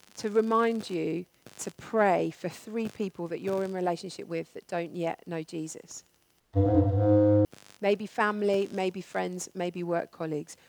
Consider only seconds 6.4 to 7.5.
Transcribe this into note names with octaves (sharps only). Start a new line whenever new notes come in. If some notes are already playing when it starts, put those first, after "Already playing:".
G2
G#2
G2
G#2